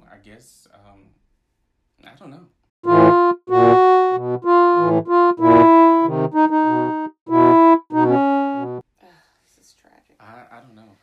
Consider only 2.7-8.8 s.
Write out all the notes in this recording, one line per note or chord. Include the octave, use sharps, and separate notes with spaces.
A2 E3 F4
A#2 F#4
B2
F4
A2 E3
F4
A#2 E4
C3 D#3
D#4
D#4
B2
B2 E4
B2 D#4
C#4
B2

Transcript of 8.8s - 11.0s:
Ugh, this is tragic. I, I don't know.